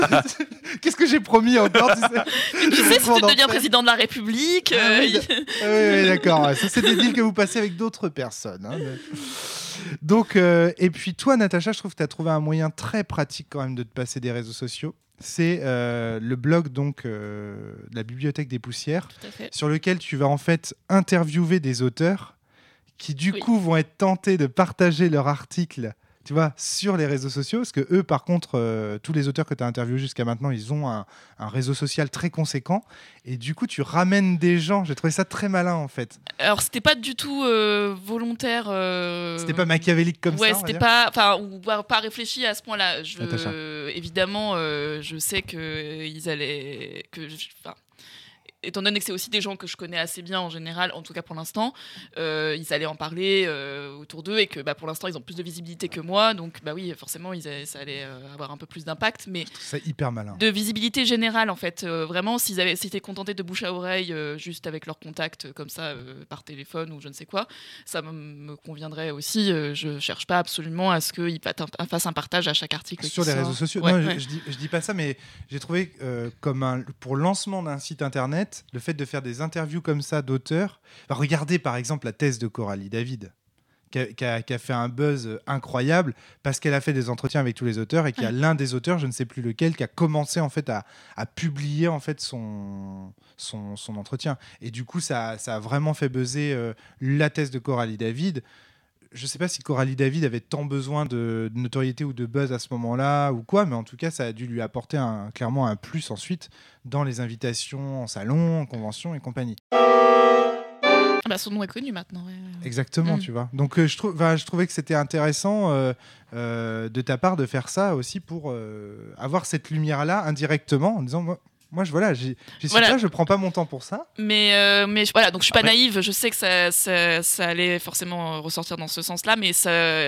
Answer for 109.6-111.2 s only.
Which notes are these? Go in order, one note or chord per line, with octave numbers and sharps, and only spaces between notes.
A#3 B3 G4 E5
G#3 C4 D4 G4 D5